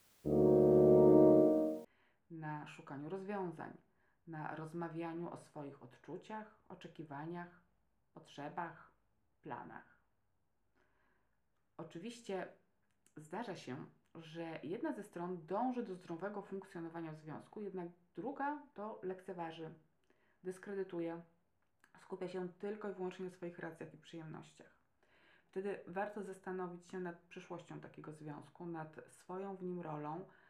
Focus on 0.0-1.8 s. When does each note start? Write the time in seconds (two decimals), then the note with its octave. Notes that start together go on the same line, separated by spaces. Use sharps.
0.25 D2 F#3 A#3 D#4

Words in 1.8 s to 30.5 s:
na szukaniu rozwiązań, na rozmawianiu o swoich odczuciach, oczekiwaniach, potrzebach, planach. Oczywiście zdarza się, że jedna ze stron dąży do zdrowego funkcjonowania związku, jednak druga to lekceważy, dyskredytuje, skupia się tylko i wyłącznie na swoich racjach i przyjemnościach. Wtedy warto zastanowić się nad przyszłością takiego związku, nad swoją w nim rolą,